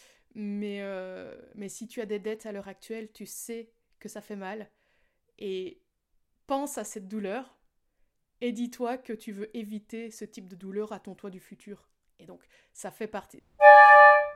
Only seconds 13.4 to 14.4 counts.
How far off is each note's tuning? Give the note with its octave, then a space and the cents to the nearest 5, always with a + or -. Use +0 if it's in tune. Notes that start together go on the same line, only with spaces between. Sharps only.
D5 +0 G#5 +0